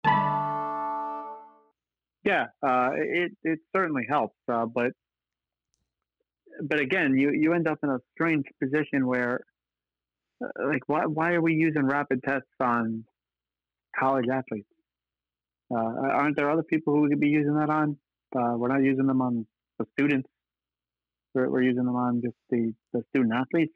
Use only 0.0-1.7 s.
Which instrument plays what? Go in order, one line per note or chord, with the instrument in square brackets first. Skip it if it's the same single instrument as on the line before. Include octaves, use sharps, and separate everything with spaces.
[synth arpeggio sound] D3 G3 D#5 [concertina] A3 D4 A4 [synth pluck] A5 B5